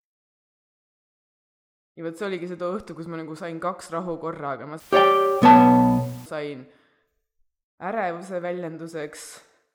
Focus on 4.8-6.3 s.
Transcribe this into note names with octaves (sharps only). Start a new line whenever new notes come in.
G4 C#5 D5 G5
B1 B3 C#5 A5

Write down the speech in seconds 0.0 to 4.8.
Ja vot see oligi see too õhtu, kus ma nagu sain kaks rahu korraga, ma